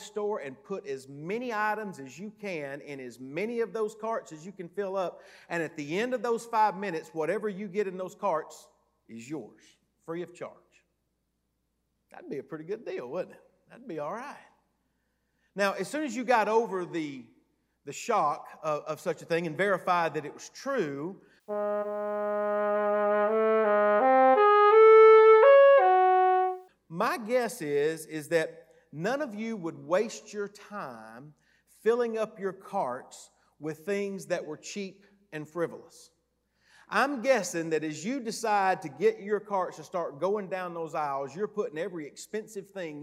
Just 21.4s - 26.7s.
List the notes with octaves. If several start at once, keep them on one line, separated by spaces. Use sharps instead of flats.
G#3
G#3
A3
G#3
C4
G#4
A4
C#5
F#4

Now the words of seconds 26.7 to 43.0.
my guess is, is that none of you would waste your time filling up your carts with things that were cheap and frivolous. I'm guessing that as you decide to get your carts to start going down those aisles, you're putting every expensive thing